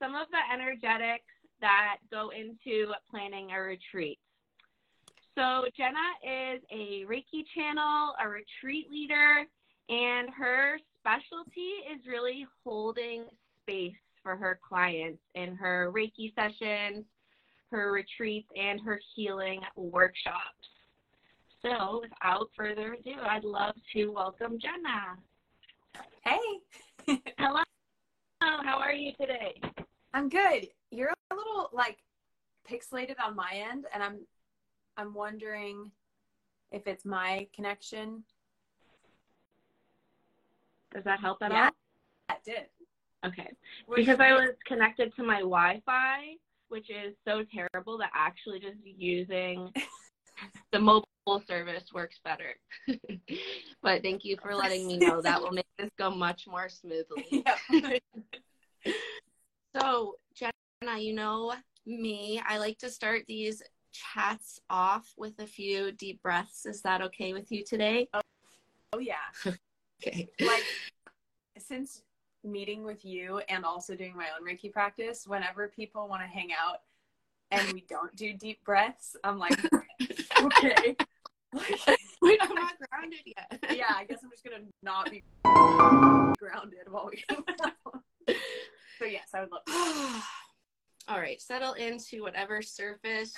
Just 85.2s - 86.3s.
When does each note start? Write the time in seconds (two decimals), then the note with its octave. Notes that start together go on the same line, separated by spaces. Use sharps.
85.45 B5
85.55 E3 C6
85.79 D6
85.91 C#3
86.03 D6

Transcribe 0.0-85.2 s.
some of the energetics that go into planning a retreat. So Jena is a Reiki channel, a retreat leader, and her specialty is really holding space for her clients in her Reiki sessions, her retreats, and her healing workshops. So without further ado, I'd love to welcome Jena. Hey. Hello. How are you today? I'm good. You're a little like pixelated on my end, and I'm I'm wondering if it's my connection. Does that help at yeah, all? That did. Okay. Because I was connected to my Wi Fi, which is so terrible that actually just using the mobile service works better. but thank you for letting me know. That will make this go much more smoothly. so, Jena, you know me, I like to start these chats off with a few deep breaths. Is that okay with you today? Oh, oh yeah. okay. Like since meeting with you and also doing my own Reiki practice, whenever people want to hang out and we don't do deep breaths, I'm like, okay. Like, Wait, I'm not grounded yet. yeah, I guess I'm just gonna not be